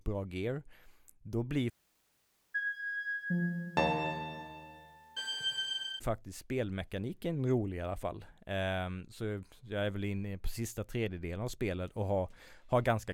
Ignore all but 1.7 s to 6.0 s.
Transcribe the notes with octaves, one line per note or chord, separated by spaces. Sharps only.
G#6
F3
D#2 A5
G6